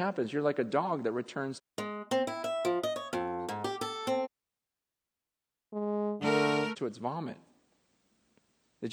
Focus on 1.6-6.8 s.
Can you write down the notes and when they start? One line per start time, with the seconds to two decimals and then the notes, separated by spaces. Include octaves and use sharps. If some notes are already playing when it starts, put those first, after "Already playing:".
1.78 G#3
2.11 C4
2.27 E4
2.44 E5
2.65 F3
2.83 D#5
2.96 C#5
3.13 F2
3.49 G#2
3.64 G4
3.81 A4
4.07 C4
5.73 G#3
6.21 D3 A3 A#4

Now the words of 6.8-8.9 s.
to its vomit. Did